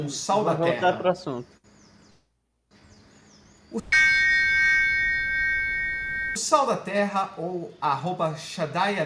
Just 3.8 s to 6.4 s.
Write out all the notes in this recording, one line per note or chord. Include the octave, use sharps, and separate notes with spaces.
G6 A#6 C#7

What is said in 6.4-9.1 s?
sal da terra, ou arroba Shadaya